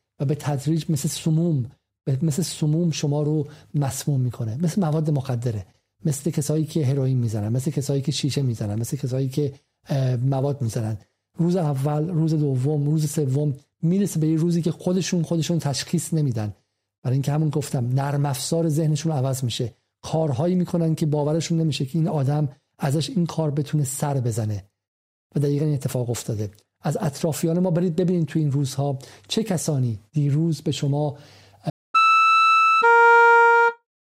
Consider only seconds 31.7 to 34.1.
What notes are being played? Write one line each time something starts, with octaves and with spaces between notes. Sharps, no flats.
E6
A#4